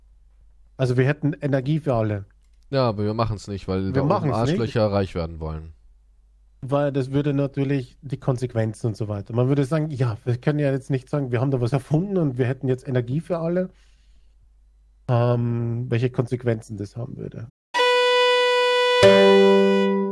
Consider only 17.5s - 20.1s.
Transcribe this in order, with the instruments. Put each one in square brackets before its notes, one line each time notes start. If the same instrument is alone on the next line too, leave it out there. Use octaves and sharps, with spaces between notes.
[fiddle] B4
[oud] G3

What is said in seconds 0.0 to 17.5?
Also wir hätten Energie für alle. Ja, aber wir machen es nicht, weil Wir da machen's nicht. Arschlöcher reich werden wollen. Weil das würde natürlich die Konsequenzen und so weiter. Man würde sagen, ja, wir können ja jetzt nicht sagen, wir haben da was erfunden und wir hätten jetzt Energie für alle. Ähm, welche Konsequenzen das haben würde.